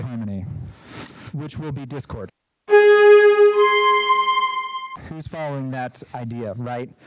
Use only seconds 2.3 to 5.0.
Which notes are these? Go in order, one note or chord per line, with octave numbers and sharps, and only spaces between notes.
G#4
C6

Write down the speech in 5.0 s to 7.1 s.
Who's following that idea, right?